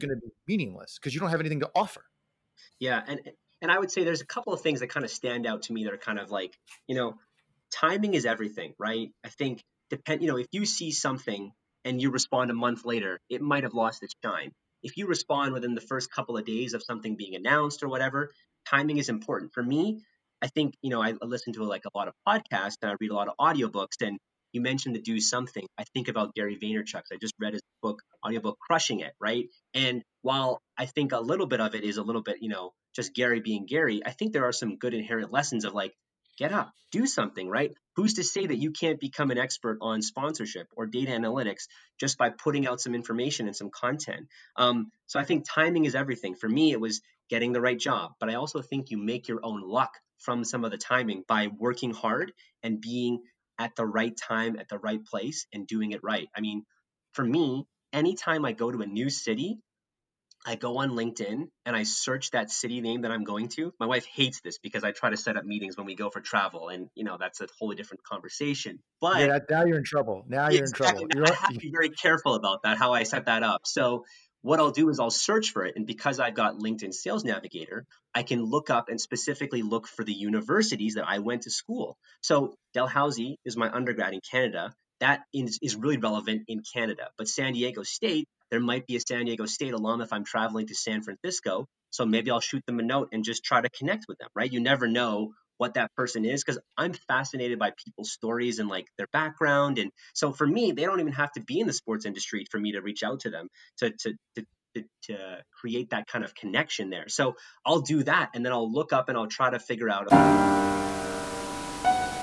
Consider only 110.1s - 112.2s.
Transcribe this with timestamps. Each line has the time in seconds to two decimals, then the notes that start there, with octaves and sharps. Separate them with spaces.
110.11 F#2 D#3 G3 A#3 D4 F5
111.85 F#5